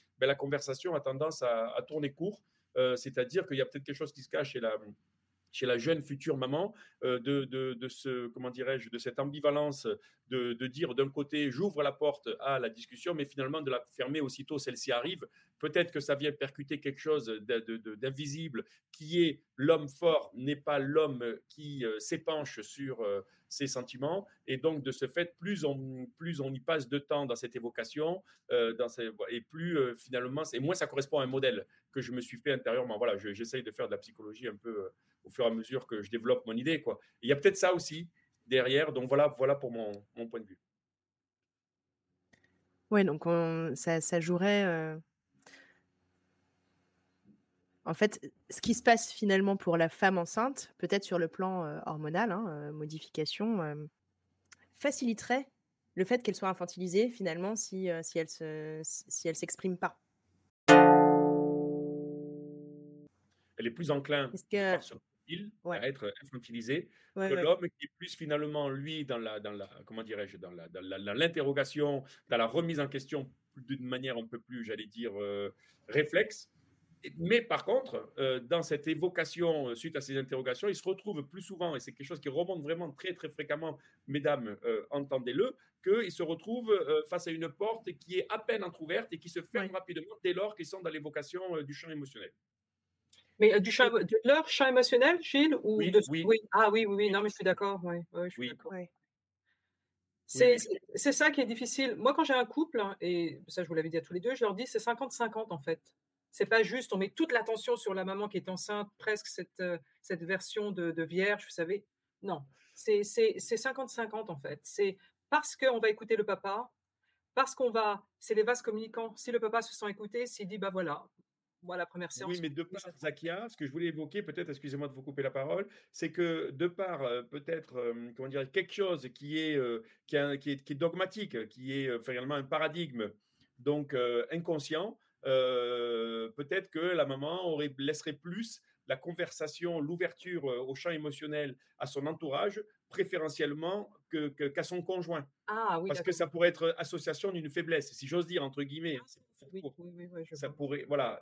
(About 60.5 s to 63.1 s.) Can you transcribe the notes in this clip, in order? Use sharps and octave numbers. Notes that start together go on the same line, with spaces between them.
D3 F3 D4 F#4 D#5 F5